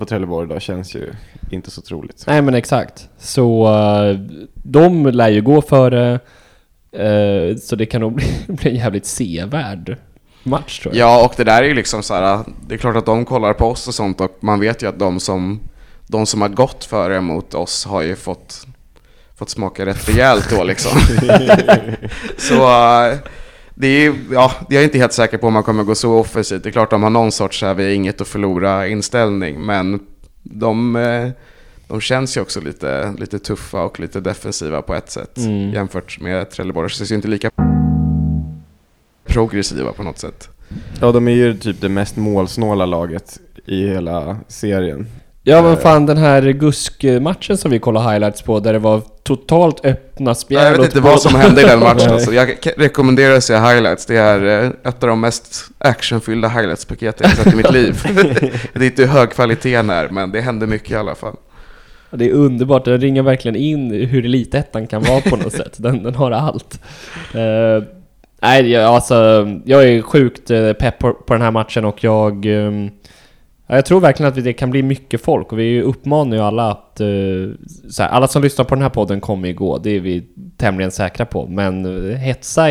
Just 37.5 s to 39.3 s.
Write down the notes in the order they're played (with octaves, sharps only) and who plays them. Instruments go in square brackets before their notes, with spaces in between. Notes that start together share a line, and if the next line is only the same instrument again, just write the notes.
[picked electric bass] D#2 D#3 G#3 B3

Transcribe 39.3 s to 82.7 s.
progressiva på något sätt. Ja, de är ju typ det mest målsnåla laget i hela serien. Ja men fan den här Gusk-matchen som vi kollade highlights på där det var totalt öppna spjäll Jag vet inte vad som hände i den matchen. Alltså. Jag rekommenderar att se highlights. Det är eh, ett av de mest actionfyllda highlights-paket jag sett i mitt liv. det är inte hög kvalitet när, men det hände mycket i alla fall. Det är underbart, den ringer verkligen in hur elitettan kan vara på något sätt. Den, den har allt. Eh, nej, jag, alltså, jag är sjukt eh, pepp på, på den här matchen och jag... ehm, ja, jag tror verkligen att det kan bli mycket folk och vi uppmanar ju alla att... så här, alla som lyssnar på den här podden kommer ju gå, det är vi tämligen säkra på. Men eh, hetsa